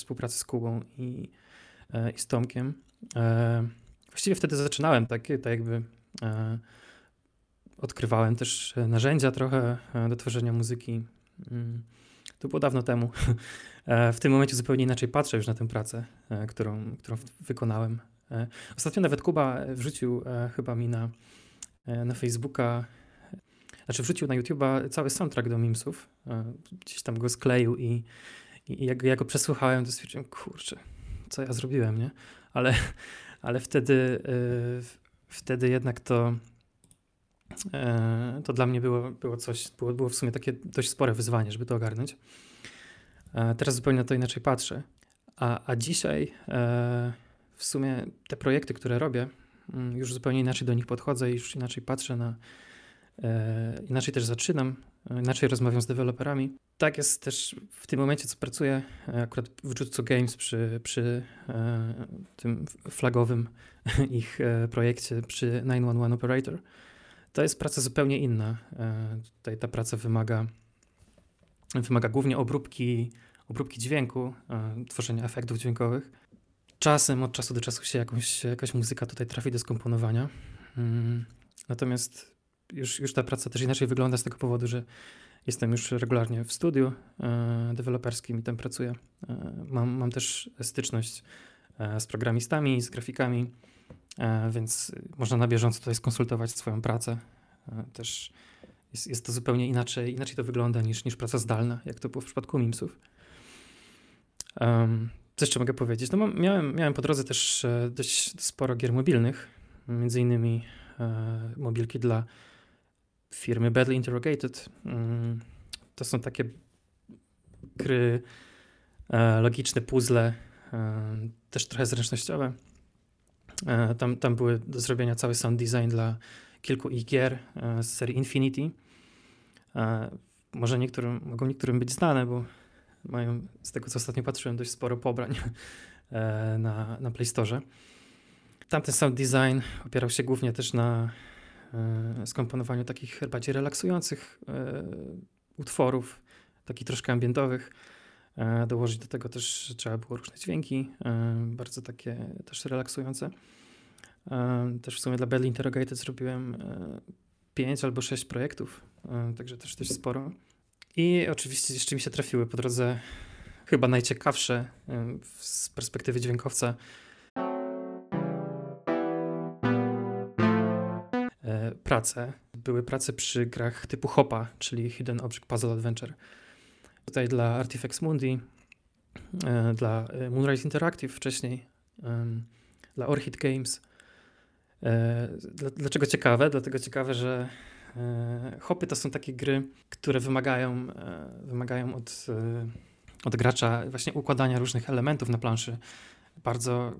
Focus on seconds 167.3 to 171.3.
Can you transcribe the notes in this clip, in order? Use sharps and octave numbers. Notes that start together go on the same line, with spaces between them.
F#3 A3 C4
C#3 E3 G3
E3 G3 B3 E4
A#2 G3 B3
A2 F3 A3
B3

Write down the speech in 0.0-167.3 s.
współpracę z Kubą i, e, i z Tomkiem. E, właściwie wtedy zaczynałem tak, tak jakby odkrywałem też narzędzia trochę do tworzenia muzyki. Mm, to było dawno temu. W tym momencie zupełnie inaczej patrzę już na tę pracę, którą, którą wykonałem. Ostatnio nawet Kuba wrzucił chyba mi na, na Facebooka znaczy wrzucił na YouTube'a cały soundtrack do Mimsów, e, gdzieś tam go skleił i, i jak, jak go przesłuchałem, to stwierdziłem, kurczę, co ja zrobiłem, nie? Ale, ale wtedy, yy, wtedy jednak to yy, to dla mnie było, było coś, było, było w sumie takie dość spore wyzwanie, żeby to ogarnąć. Yy, teraz zupełnie na to inaczej patrzę. A, a dzisiaj w sumie te projekty, które robię, mm, już zupełnie inaczej do nich podchodzę i już inaczej patrzę na, E, inaczej też zaczynam, e, inaczej rozmawiam z deweloperami. Tak jest też w tym momencie, co pracuję, e, akurat w Jutsu Games przy, przy tym flagowym ich projekcie przy 911 Operator. To jest praca zupełnie inna. Tutaj ta praca wymaga, wymaga głównie obróbki, obróbki dźwięku, tworzenia efektów dźwiękowych. Czasem od czasu do czasu się jakąś, jakaś muzyka tutaj trafi do skomponowania. Mm, natomiast już, już ta praca też inaczej wygląda z tego powodu, że jestem już regularnie w studiu e, deweloperskim i tam pracuję. E, mam, mam też styczność e, z programistami, z grafikami, e, więc można na bieżąco tutaj skonsultować swoją pracę. E, też jest, jest to zupełnie inaczej, inaczej to wygląda niż, niż praca zdalna, jak to było w przypadku MIMSów. Um, co jeszcze mogę powiedzieć? No, miałem, miałem po drodze też e, dość sporo gier mobilnych, między innymi mobilki dla firmy Badly Interrogated. Mm, to są takie gry e, logiczne, puzzle, e, też trochę zręcznościowe. E, tam, tam były do zrobienia cały sound design dla kilku ich gier z serii Infinity. Może niektórym, mogą niektórym być znane, bo mają, z tego co ostatnio patrzyłem, dość sporo pobrań na, na Play Store. Tamten sound design opierał się głównie też na skomponowaniu takich bardziej relaksujących e, utworów, takich troszkę ambientowych. E, dołożyć do tego też trzeba było różne dźwięki, bardzo takie też relaksujące. Też w sumie dla Belly Interrogated zrobiłem pięć albo sześć projektów, także też dość sporo. I oczywiście jeszcze mi się trafiły po drodze chyba najciekawsze z perspektywy dźwiękowca E,